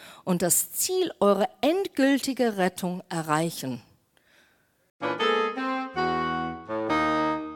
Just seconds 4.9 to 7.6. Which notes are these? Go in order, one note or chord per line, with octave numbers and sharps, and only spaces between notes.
A#2 E3 A#3 C#4 D4 B4
G#3 A#3 B3 G#4 A4
C4
E2 F#4
A2
D#2 A#3 D#4